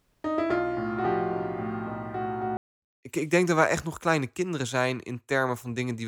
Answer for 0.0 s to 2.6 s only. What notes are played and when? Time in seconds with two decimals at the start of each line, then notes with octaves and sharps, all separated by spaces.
0.24 D#4
0.38 E4
0.50 B1 F4
0.77 A2
0.98 F#4
1.04 F3 G4
1.32 B1
1.59 A2
1.87 B1
2.14 A2 F#4
2.41 A2 F#4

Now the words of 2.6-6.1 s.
Ik, ik denk dat wij echt nog kleine kinderen zijn in termen van dingen die